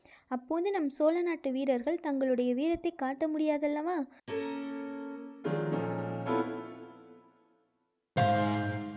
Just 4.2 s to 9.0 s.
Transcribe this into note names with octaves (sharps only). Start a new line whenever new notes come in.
A#3 C#4 A4 A#4
D#3 F3 F#3 G#3 D4 F4
A#2 F3 C#4 D#4 A4
B3 C4 E4 F4 A4 C#5
C2 G#2 C5 F5